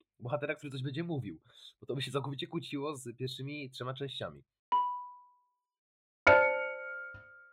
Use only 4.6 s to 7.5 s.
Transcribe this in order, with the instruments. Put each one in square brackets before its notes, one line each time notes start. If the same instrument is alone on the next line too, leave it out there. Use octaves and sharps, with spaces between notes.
[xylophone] B5
[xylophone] C5 D5 A5 [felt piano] F6 C#7